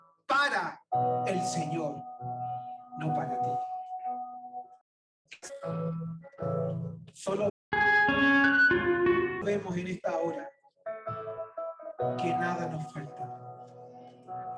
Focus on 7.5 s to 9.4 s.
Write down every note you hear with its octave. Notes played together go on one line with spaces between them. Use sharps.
G#4
C#4
F#6
F4
F#4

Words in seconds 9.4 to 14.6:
vemos en esta hora que nada nos falta.